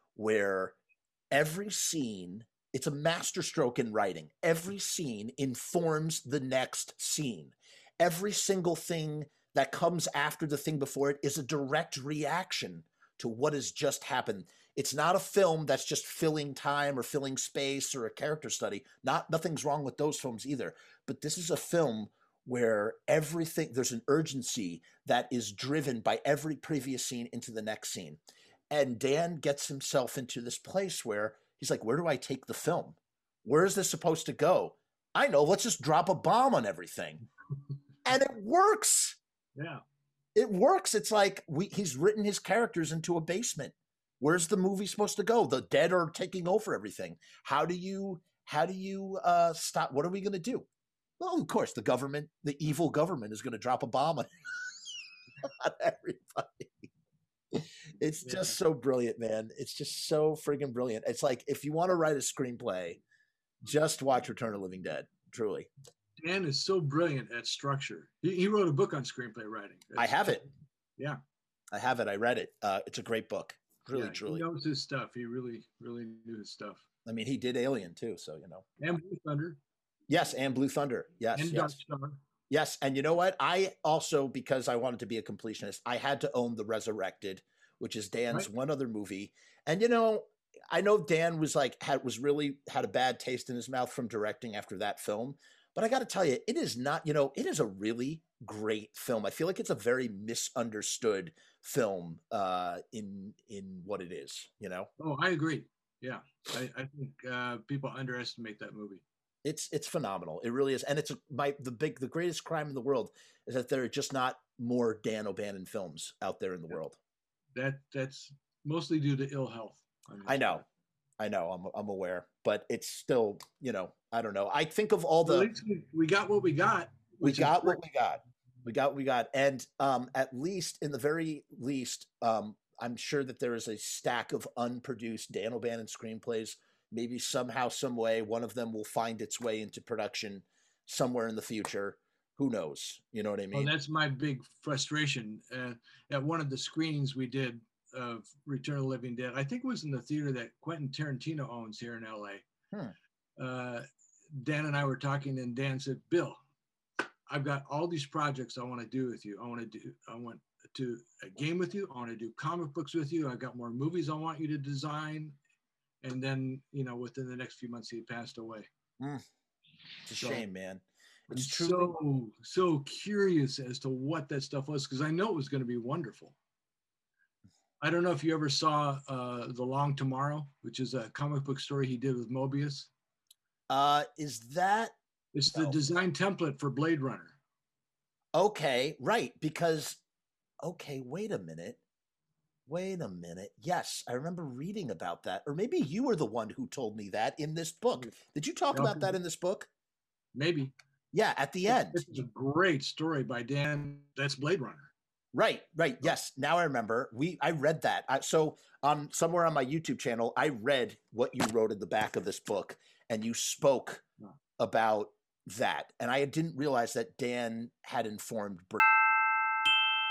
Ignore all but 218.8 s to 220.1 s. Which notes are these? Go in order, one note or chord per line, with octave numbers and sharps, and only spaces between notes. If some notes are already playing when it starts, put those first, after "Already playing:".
Already playing: A5 E6 G6 C7 E7
E7 G7